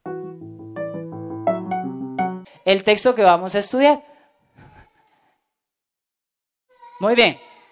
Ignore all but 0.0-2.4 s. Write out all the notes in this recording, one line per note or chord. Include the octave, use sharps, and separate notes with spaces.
E3 F#4
E3
A2
A2
E3 D5
E3
A2
A2
F#3 E5
F#3
F#5
C3
C3
F#3 F#5